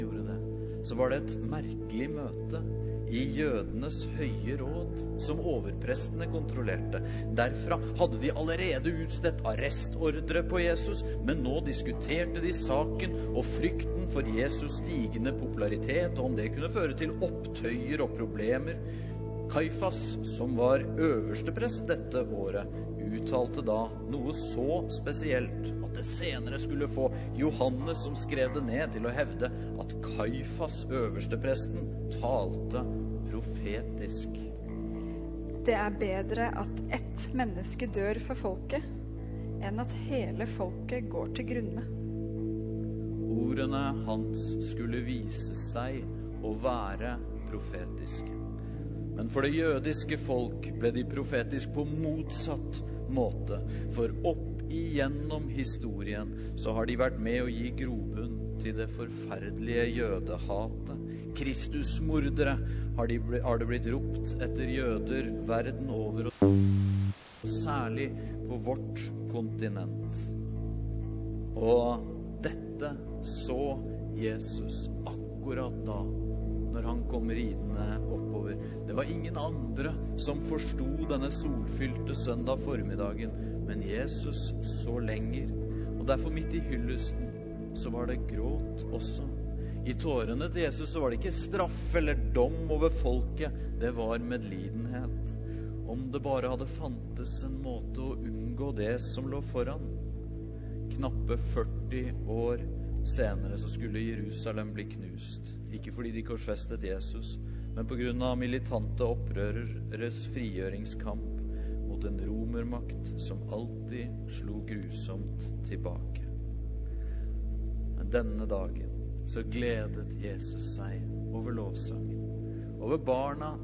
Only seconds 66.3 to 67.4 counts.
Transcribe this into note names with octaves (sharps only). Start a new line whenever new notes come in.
G2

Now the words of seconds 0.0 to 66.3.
gjorde det, så var det et merkelig møte i jødenes høye råd, som overprestene kontrollerte. Derfra hadde de allerede utstedt arrestordre på Jesus, men nå diskuterte de saken og frykten for Jesus' stigende popularitet, og om det kunne føre til opptøyer og problemer. Kaifas, som var øversteprest dette året, uttalte da noe så spesielt at det senere skulle få Johannes, som skrev det ned, til å hevde at Kaifas, øverstepresten, talte profetisk. Det er bedre at ett menneske dør for folket, enn at hele folket går til grunne. Ordene hans skulle vise seg å være profetiske. Men for det jødiske folk ble de profetisk på motsatt måte. For opp igjennom historien så har de vært med å gi grobunn til det forferdelige jødehatet. Kristusmordere har, har det blitt ropt etter jøder verden over,